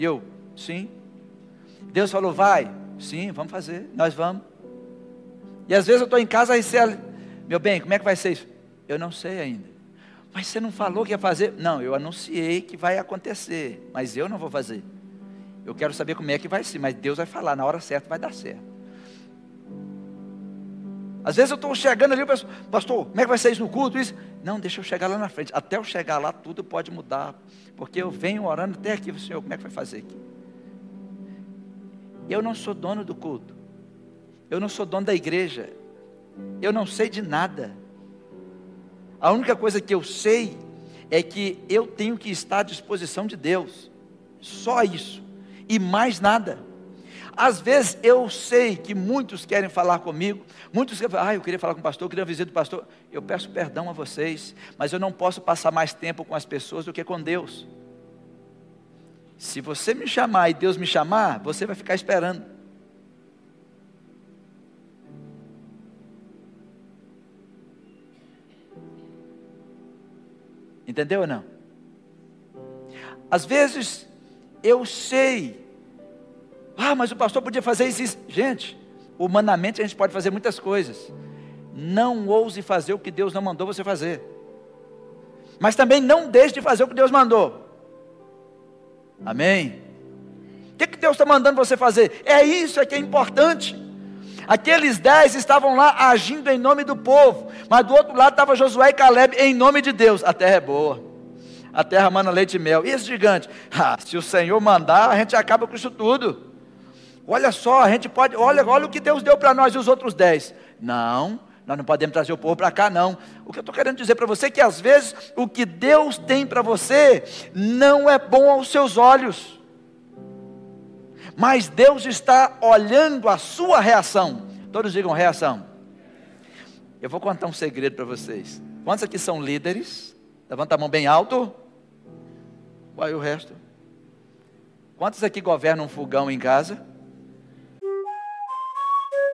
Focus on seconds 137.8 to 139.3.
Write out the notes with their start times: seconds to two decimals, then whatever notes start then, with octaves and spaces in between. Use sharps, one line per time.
137.82 G4
138.05 G#5
138.48 C6
138.75 C#6
139.12 C#5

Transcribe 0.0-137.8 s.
E eu, sim, Deus falou, vai. Sim, vamos fazer, nós vamos. E às vezes eu estou em casa e você, meu bem, como é que vai ser isso? Eu não sei ainda. Mas você não falou que ia fazer? Não, eu anunciei que vai acontecer, mas eu não vou fazer. Eu quero saber como é que vai ser, mas Deus vai falar, na hora certa vai dar certo. Às vezes eu estou chegando ali, eu penso, pastor, como é que vai ser isso no culto? Isso? Não, deixa eu chegar lá na frente. Até eu chegar lá, tudo pode mudar. Porque eu venho orando até aqui, Senhor, como é que vai fazer aqui? Eu não sou dono do culto. Eu não sou dono da igreja. Eu não sei de nada. A única coisa que eu sei é que eu tenho que estar à disposição de Deus. Só isso. E mais nada. Às vezes eu sei que muitos querem falar comigo, muitos querem falar, ah, eu queria falar com o pastor, eu queria visita do pastor. Eu peço perdão a vocês, mas eu não posso passar mais tempo com as pessoas do que com Deus. Se você me chamar e Deus me chamar, você vai ficar esperando. Entendeu ou não? Às vezes eu sei, ah, mas o pastor podia fazer isso. Gente, humanamente a gente pode fazer muitas coisas. Não ouse fazer o que Deus não mandou você fazer. Mas também não deixe de fazer o que Deus mandou. Amém? O que, que Deus está mandando você fazer? É isso é que é importante. Aqueles dez estavam lá agindo em nome do povo, mas do outro lado estava Josué e Caleb em nome de Deus. A terra é boa, a terra manda leite e mel. E esse gigante? Ah, se o Senhor mandar, a gente acaba com isso tudo. Olha só, a gente pode, olha, olha o que Deus deu para nós e os outros dez. Não, nós não podemos trazer o povo para cá, não. O que eu estou querendo dizer para você é que às vezes o que Deus tem para você não é bom aos seus olhos. mas Deus está olhando a sua reação. Todos digam reação. Eu vou contar um segredo para vocês. Quantos aqui são líderes? Levanta a mão bem alto. Vai o resto. Quantos aqui governam um fogão em casa?